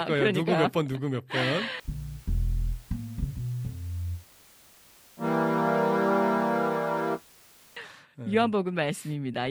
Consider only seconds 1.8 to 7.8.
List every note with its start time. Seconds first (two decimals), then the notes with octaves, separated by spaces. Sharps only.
1.88 A#1 D3
2.27 E1
2.91 A2 A#3
3.18 F#2 C#3
3.37 B2
3.65 F2
5.20 E3 G3 A#3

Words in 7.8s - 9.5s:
네. 요한복음 말씀입니다.